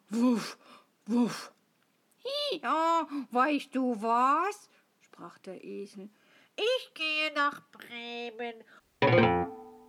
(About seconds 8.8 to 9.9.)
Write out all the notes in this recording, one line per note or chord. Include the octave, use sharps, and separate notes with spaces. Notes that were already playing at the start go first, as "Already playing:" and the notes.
C#3
B2
F3
A#2
F2